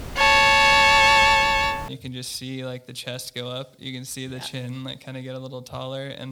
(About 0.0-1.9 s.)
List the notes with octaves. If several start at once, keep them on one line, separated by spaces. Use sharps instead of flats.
C#5 A5